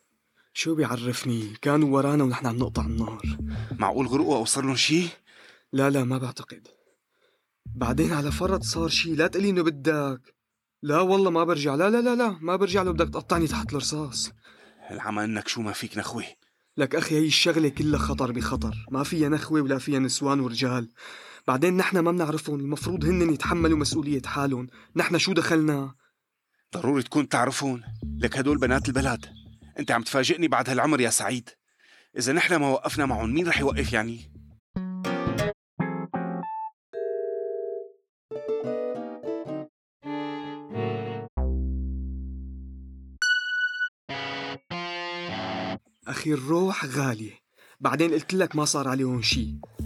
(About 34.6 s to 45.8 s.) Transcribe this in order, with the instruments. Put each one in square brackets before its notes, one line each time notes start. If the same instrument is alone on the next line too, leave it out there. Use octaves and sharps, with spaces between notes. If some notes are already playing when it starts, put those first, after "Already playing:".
[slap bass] F#3
[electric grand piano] F3 C#4 A#4 [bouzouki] B3 G4
[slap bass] A2 C3 C4
[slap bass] D1 [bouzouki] E3 G#3 D#4
[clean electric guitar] E3 F#3 C4 G#4 A4
F3 A3 C4 C#4 F#4 G4
A5
[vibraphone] G4 G#4 A#4 E5
[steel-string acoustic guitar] A4 D5
D4 A4
B3 D4 B4 C#5 D#5
A#3 C#4 D#4 G4
E4 A4 D5
D3 F#3 C4 D#4
[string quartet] D3 D4 G#4
A2 C#3 F#3 A#3 F#4
[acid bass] C2
[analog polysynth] F#6
[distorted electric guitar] C#3 B3
F3 F4
F#2 A2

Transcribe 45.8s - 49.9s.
أخي الروح غالية. بعدين قلت لك ما صار عليهم شي.